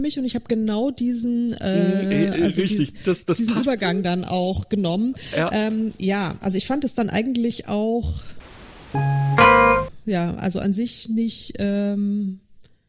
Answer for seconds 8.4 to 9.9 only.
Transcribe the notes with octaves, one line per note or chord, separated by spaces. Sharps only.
C#3 G#5
G#1 A#3 B4 C5 C6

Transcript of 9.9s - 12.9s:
ja, also an sich nicht. Ähm,